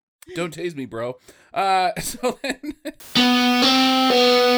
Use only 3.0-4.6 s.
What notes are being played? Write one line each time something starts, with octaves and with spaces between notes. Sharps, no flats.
B3
C4
B3